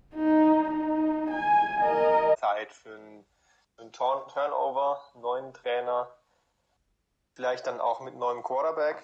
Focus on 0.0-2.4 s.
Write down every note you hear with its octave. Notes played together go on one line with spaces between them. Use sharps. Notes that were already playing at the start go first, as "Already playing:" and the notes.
D#4
D#4
G#5
A#4 D#5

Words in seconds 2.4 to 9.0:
Zeit für einen, für einen Turnover, neuen Trainer Vielleicht dann auch mit neuem Quarterback.